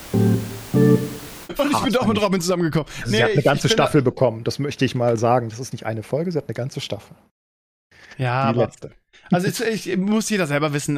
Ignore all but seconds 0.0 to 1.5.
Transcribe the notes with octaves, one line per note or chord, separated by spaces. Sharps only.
A2 F#3 A3 C4 G4
C3 F#3 A3 D4 A4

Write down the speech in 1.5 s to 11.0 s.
und ich bin doch mit Robin zusammengekommen. Also nee, sie hat eine ganze Staffel bekommen, das möchte ich mal sagen. Das ist nicht eine Folge, sie hat eine ganze Staffel. Ja, die letzte. Also ich, ich, muss jeder selber wissen.